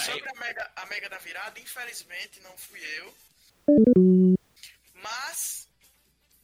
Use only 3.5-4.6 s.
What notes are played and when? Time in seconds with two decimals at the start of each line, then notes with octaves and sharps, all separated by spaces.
3.68 D4
3.77 A3
3.87 B3
3.96 F#3